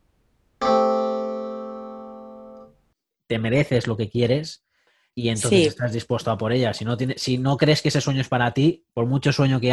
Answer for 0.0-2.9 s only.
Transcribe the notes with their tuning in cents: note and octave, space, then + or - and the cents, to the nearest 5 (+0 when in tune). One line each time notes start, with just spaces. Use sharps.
A3 +0 C4 +0 G4 +0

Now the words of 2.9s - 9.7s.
te mereces lo que quieres y entonces estás dispuesto a por ella. Si no, si no crees que ese sueño es para ti, por mucho sueño que